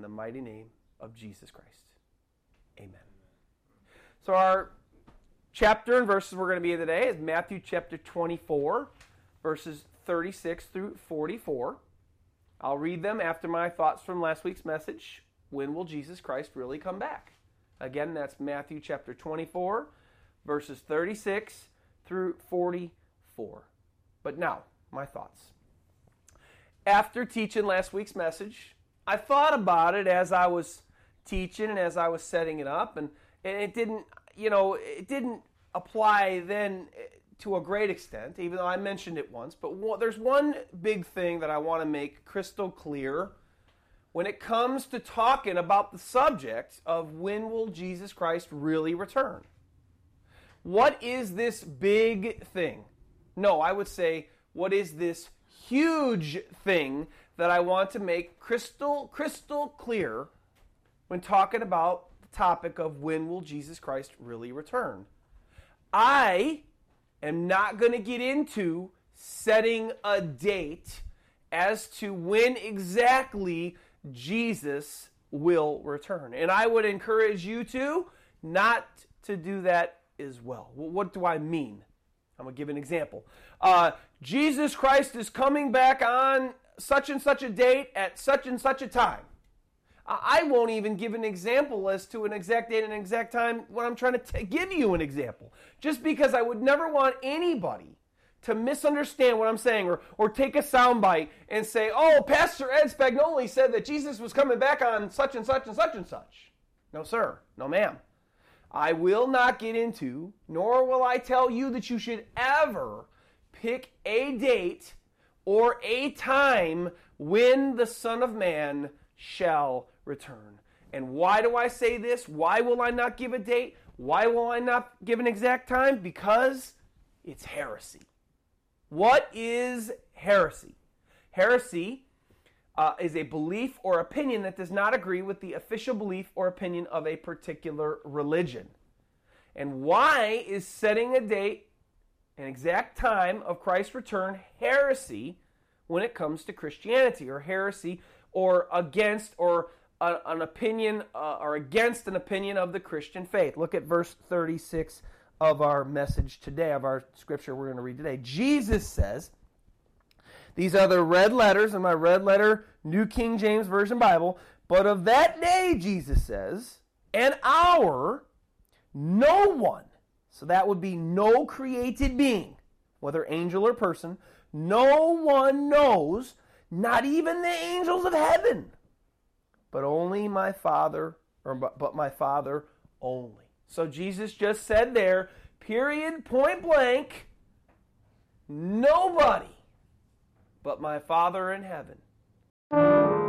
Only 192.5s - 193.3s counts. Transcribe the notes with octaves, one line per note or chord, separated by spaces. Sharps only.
D#3 D4
F3
G3
A3
G#3